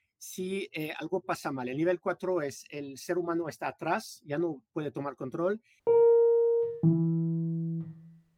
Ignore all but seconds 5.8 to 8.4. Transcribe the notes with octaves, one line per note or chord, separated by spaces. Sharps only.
A#4
E3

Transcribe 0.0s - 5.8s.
si eh, algo pasa mal. El nivel 4 es el ser humano está atrás, ya no puede tomar control,